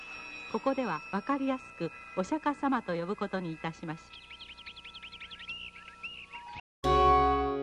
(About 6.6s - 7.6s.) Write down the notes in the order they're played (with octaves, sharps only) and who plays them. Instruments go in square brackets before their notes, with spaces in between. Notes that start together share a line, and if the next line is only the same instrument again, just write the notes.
[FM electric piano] C2 F#4 [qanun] C#3 [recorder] F#5 [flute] C#6